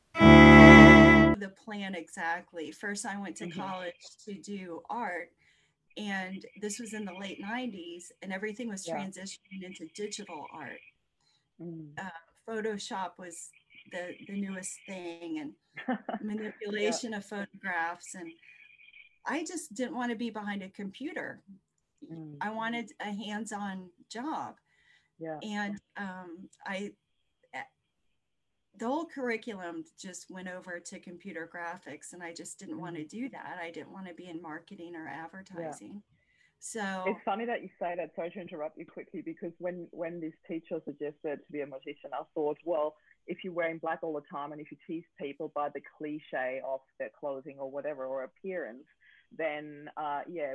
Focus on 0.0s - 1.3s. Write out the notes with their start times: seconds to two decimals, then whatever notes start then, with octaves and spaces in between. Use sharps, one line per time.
0.18 D2 E4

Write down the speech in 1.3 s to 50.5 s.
the plan exactly. First, I went to mm-hmm. college to do art, and this was in the late 90s, and everything was yeah. transitioning into digital art. Mm. Uh, Photoshop was the, the newest thing, and manipulation yeah. of photographs and I just didn't want to be behind a computer. Mm. I wanted a hands-on job. Yeah. And um, I, the whole curriculum just went over to computer graphics, and I just didn't mm-hmm. want to do that. I didn't want to be in marketing or advertising. Yeah. So it's funny that you say that. Sorry to interrupt you quickly, because when when this teacher suggested to be a magician, I thought, well, if you're wearing black all the time and if you tease people by the cliche of their clothing or whatever or appearance, then uh, yeah,